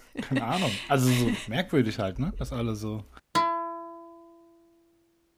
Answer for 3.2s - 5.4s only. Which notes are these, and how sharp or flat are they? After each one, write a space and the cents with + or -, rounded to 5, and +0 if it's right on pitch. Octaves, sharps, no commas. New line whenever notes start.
E4 +35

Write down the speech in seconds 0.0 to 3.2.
Keine Ahnung. Also so merkwürdig halt, ne? Das alle so.